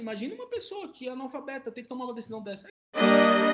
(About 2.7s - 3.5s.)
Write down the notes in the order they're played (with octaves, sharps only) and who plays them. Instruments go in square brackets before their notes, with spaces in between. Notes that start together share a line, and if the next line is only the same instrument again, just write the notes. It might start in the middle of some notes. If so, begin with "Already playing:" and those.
[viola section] G3 A#3 D4 D#5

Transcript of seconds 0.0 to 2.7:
Imagina uma pessoa que é analfabeta, tem que tomar uma decisão dessa.